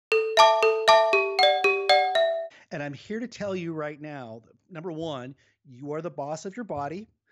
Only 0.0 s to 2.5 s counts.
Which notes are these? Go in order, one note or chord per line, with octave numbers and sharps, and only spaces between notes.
A4
E5 A5 D6
A4
E5 A5 D6
G4
D5 F#5
G4
D5 F#5
E5